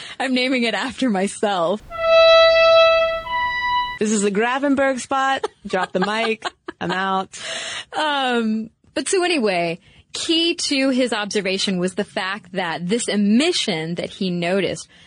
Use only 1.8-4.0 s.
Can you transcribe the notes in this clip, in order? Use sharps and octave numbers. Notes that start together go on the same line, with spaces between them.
E5
B5